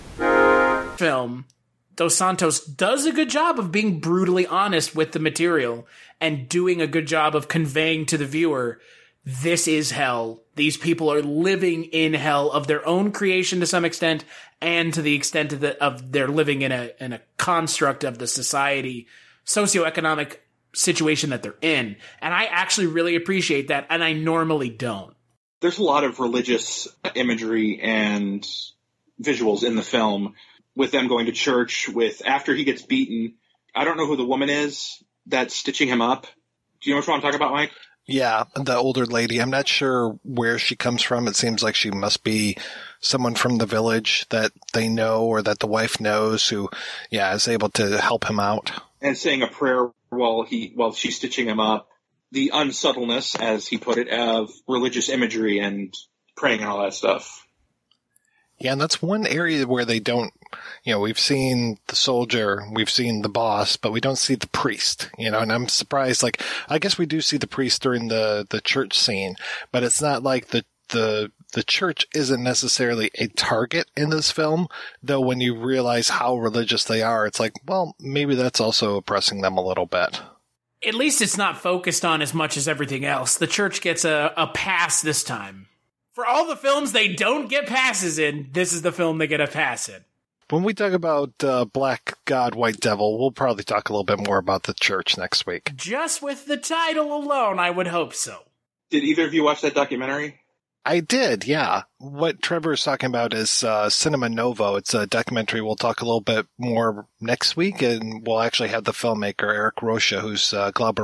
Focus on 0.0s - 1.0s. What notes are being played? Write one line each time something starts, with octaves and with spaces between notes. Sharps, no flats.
C4 D#4 F4 G#4 A#4